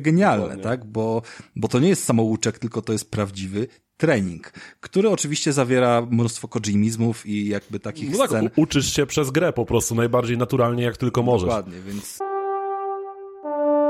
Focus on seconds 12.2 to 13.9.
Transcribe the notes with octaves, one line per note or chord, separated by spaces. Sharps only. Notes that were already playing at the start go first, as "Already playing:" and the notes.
Already playing: G4
D4